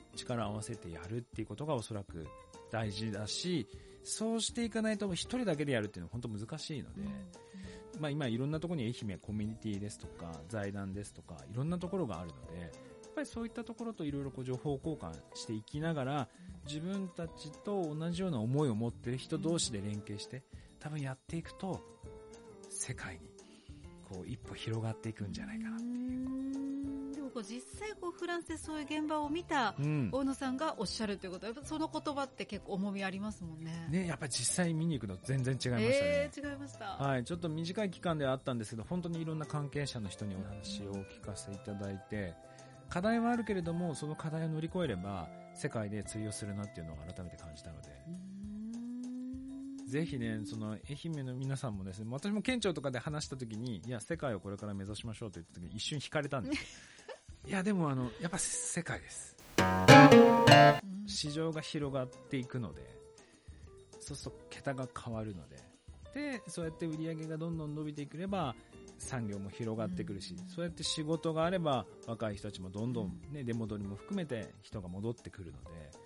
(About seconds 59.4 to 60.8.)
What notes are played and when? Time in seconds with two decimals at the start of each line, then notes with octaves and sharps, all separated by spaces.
59.58 F#2
59.88 D3 C4 C#4
60.12 A#3
60.47 D3 F5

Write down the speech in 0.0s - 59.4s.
力を合わせてやるっていうことがおそらく大事だし、そうしていかないと一人だけでやるっていうのは本当難しいので、まあ今いろんなところに愛媛コミュニティですとか財団ですとかいろんなところがあるので、やっぱりそういったところといろいろこう情報交換していきながら自分たちと同じような思いを持ってる人同士で連携して多分やっていくと世界にこう一歩広がっていくんじゃないかなう。んでもこう実際こうフランスでそういう現場を見たうん。大野さんがおっしゃるということはやっぱその言葉って結構重みありますもんね。ね、やっぱり実際見に行くの全然違いましたね。えー、違いました。はい、ちょっと短い期間ではあったんですけど、本当にいろんな関係者の人にお話を聞かせていただいて、課題はあるけれども、その課題を乗り越えれば、世界で通用するなっていうのを改めて感じたので、ぜひね、その愛媛の皆さんもですね、私も県庁とかで話した時に、いや、世界をこれから目指しましょうと言った時に一瞬惹かれたんですよ。いや、でもあの、やっぱ世界です。